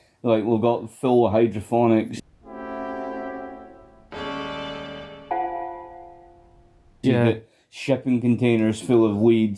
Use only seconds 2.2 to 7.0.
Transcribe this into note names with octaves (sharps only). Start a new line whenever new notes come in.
A3 C4 C#4 E4 F#4 G4
D#1 G#3 C#4 A4 D5
F4 C5 F5 F#5 G#5 A5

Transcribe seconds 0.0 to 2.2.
like we've got full hydroponics.